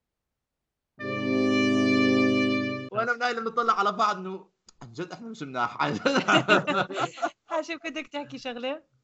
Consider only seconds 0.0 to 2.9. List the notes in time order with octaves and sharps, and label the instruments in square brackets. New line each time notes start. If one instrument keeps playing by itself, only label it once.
[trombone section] G#2 C3 [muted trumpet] D5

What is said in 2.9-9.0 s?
وأنا ونايل بنطلع على بعض إنه عن جد إحنا مش مناح. عن جد هاشم كنتك تحكي شغلة؟